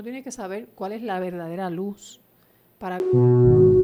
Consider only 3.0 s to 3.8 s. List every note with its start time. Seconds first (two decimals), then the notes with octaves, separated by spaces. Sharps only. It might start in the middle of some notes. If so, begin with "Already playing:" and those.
Already playing: F#4
3.13 B2
3.43 G#1